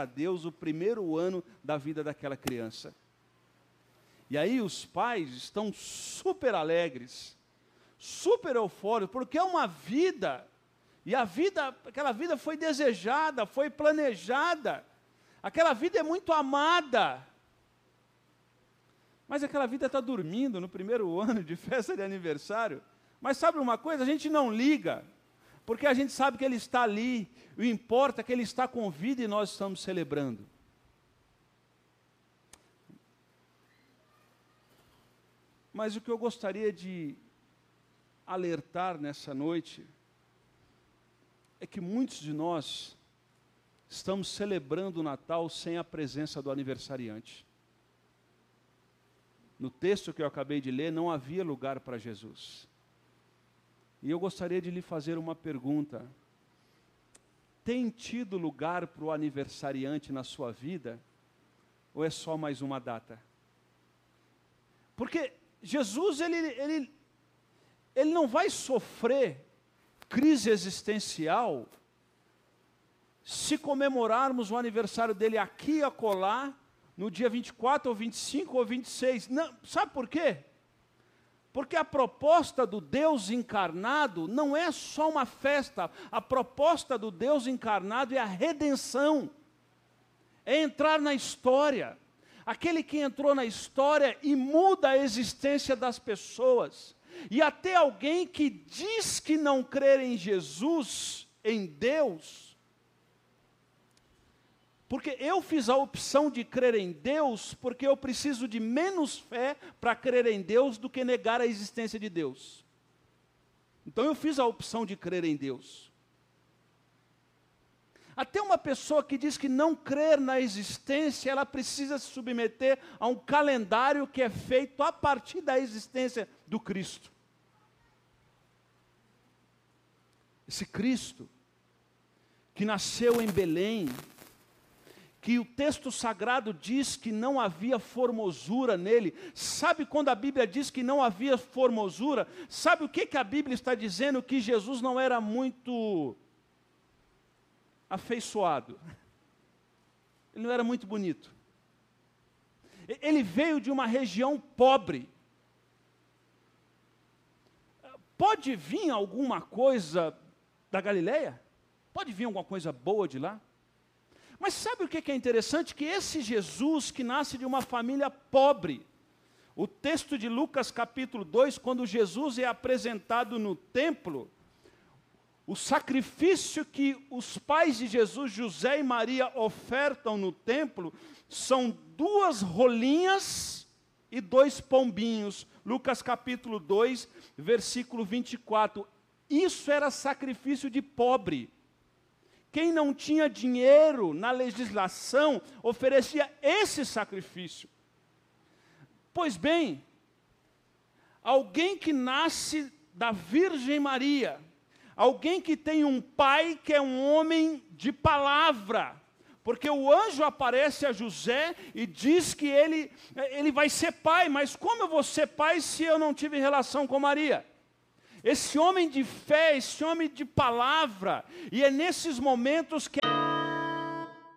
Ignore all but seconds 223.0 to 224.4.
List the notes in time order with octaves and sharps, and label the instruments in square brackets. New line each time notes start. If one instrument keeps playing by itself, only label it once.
[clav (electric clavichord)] D3 A#3 B4 [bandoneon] E4 [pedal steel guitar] D#5